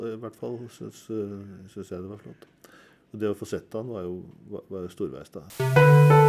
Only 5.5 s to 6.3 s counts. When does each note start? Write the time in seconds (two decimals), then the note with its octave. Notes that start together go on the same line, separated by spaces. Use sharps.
5.60 C3
5.76 D3 B4
6.10 A4